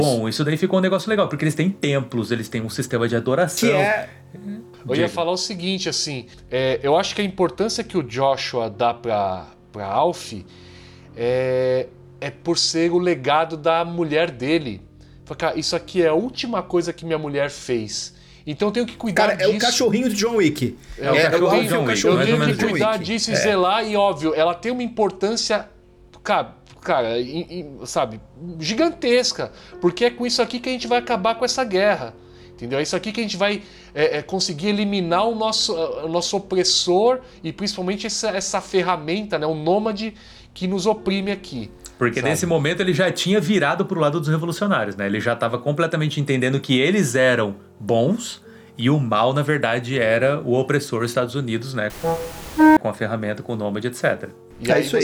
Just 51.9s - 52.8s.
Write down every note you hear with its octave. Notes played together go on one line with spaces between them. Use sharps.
E3
D#4